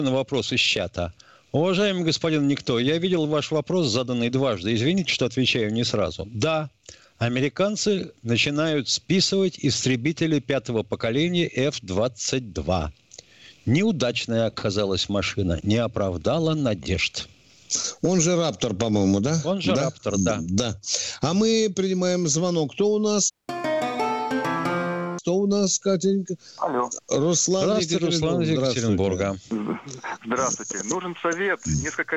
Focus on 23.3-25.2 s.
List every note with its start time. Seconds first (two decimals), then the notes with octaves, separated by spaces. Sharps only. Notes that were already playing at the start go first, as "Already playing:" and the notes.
23.49 F4
23.64 D#4
23.82 B3
23.99 A4
24.31 C4
24.44 E3
24.65 F3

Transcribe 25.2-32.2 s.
Кто у нас, Катенька? Алло. Руслан Здравствуйте, Руслан из Екатеринбурга. Здравствуйте. Нужен совет. Несколько